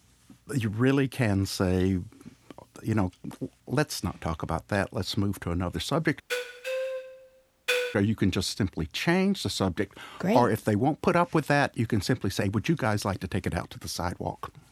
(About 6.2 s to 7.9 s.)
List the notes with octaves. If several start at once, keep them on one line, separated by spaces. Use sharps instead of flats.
B4
C5
B4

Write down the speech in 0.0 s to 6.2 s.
You really can say, you know, let's not talk about that. Let's move to another subject.